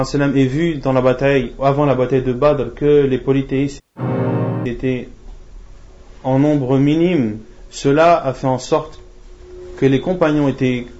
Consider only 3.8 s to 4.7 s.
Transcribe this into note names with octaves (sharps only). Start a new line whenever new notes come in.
A#1 D#2 G#2 C3 D#3 F#3